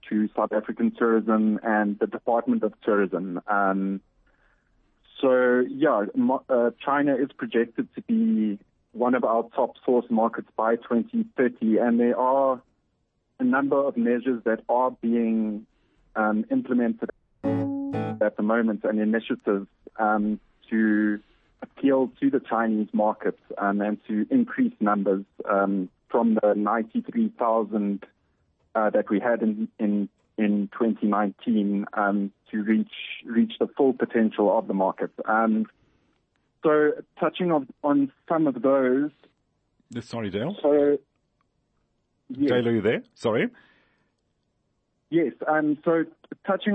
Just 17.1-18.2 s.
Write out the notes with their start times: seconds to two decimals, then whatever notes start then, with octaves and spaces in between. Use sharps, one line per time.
17.44 A2 F#3 A3 C#4
17.93 A2 E3 A3 D4